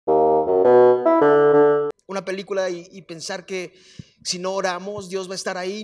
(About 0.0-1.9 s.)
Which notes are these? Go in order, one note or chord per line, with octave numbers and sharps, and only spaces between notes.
D#2
F#2
B2
E4
D3
D3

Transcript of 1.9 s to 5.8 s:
una película y, pensar que si no oramos, Dios va a estar ahí.